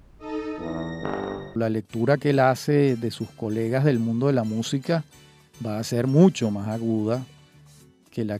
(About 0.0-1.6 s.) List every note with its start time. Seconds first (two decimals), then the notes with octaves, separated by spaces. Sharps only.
0.18 D#4 A4 D#5
0.57 E2 A#6
1.00 G1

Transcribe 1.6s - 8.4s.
la lectura que él hace de sus colegas del mundo de la música va a ser mucho más aguda que la